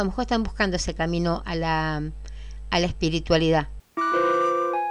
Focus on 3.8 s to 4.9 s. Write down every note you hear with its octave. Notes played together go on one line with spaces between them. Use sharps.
E4 D6 F#6
F4 B4 C5
G#5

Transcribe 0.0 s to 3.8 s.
mejor están buscando ese camino a la, a la espiritualidad.